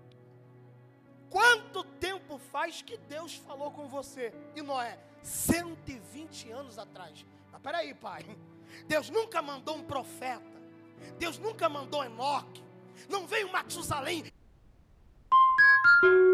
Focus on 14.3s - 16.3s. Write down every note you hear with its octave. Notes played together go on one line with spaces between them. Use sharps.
C6
G#6
F6
F#4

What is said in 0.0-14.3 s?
quanto tempo faz que Deus falou com você? E Noé, 120 anos atrás. Mas peraí, pai. Deus nunca mandou um profeta. Deus nunca mandou Enoque. Não veio Matusalém